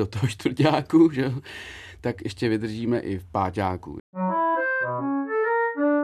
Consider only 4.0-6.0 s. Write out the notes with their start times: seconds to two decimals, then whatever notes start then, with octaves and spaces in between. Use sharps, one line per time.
4.15 F#3
4.29 E4
4.56 C5
4.82 B2
5.00 C#4
5.26 A4
5.45 A#4
5.76 D4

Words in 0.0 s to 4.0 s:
do toho čtvrtáku, že, tak ještě vydržíme i v páťáku.